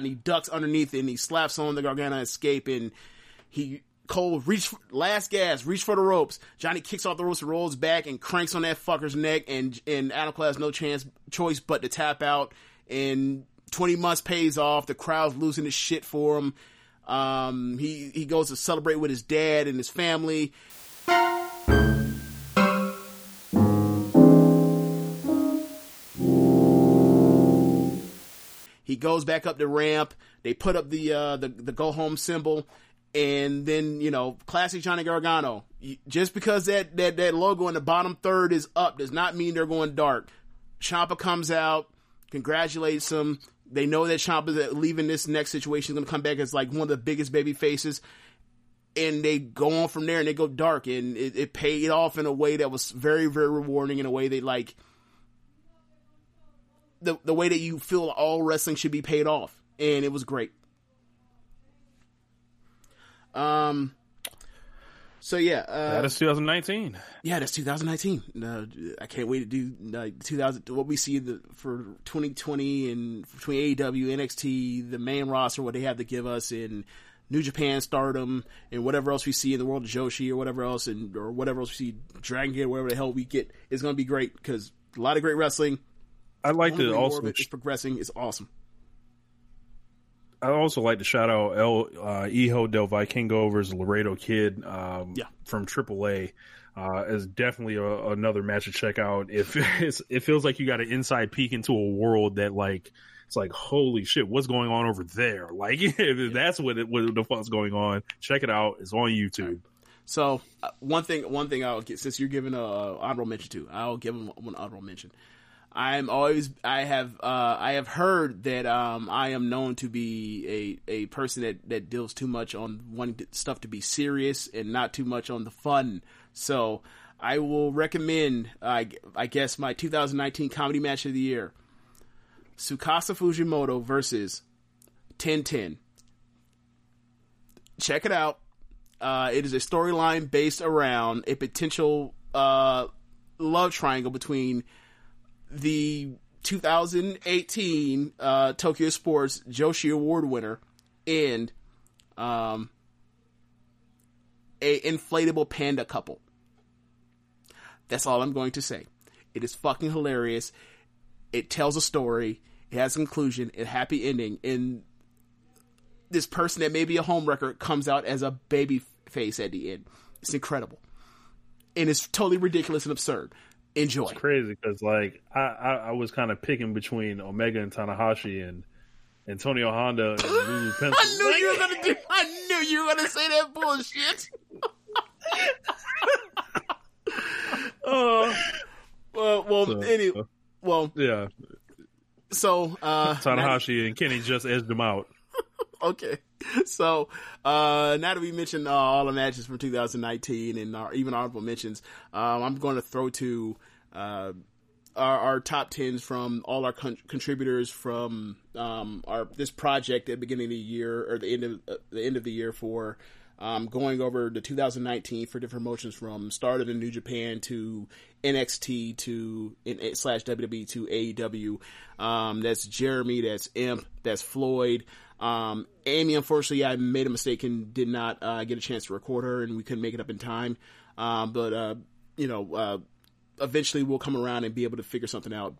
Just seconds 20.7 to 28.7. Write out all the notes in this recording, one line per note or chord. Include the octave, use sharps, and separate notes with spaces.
F4 F5 F#5 A#5 C6 F6
C#2 A2 C#3 G6
G3 C5 C#6 E6 F6 D#7
G1 G#2
E3 G#3 C4 D4 D#4
C#4 D#4
C2 F#2 F3 G4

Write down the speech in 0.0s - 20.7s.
and he ducks underneath and he slaps on the Gargano escape, and he Cole reach last gas, reach for the ropes. Johnny kicks off the ropes, rolls back, and cranks on that fucker's neck. And and Adam Cole has no chance choice but to tap out. And twenty months pays off. The crowd's losing his shit for him. Um, he he goes to celebrate with his dad and his family.